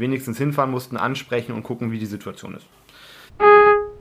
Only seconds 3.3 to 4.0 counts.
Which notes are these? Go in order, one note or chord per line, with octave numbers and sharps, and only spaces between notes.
G#4